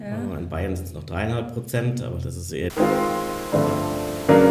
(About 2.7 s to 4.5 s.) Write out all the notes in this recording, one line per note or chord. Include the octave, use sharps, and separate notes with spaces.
D#3 G#3 C4 F4
G2 D3 F3 A3 C4
C#3 F#3 A#3 D4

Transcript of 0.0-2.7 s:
Ja. In Bayern sind es noch 3,5 Prozent, aber das ist eher